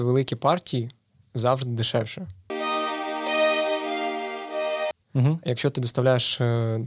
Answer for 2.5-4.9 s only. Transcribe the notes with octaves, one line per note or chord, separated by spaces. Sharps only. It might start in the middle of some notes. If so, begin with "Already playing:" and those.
Already playing: A#3 D#4 G4
D#5
D#5
F5
F5
A#3 G4 D#5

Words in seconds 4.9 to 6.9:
Uh-huh. Якщо ти доставляєш е,